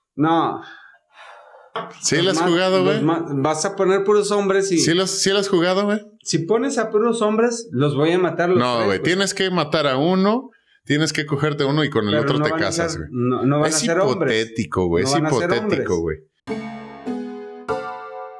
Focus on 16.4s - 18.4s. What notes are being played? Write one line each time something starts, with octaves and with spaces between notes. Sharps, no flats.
C#2 A3 C#7
G#3 B3 G#4
A4 C5 F#5 B5 D6 F6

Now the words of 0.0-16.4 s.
No. ¿Sí Los la has jugado, güey? Vas a poner puros hombres y ¿Sí, los, ¿Sí la has jugado, güey? si pones a puros hombres, los voy a matar los No, güey. Tienes que matar a uno, tienes que cogerte uno y con el Pero otro no te a casas, güey. No, no van Es a ser hombres. hipotético, güey. No es a hipotético, güey.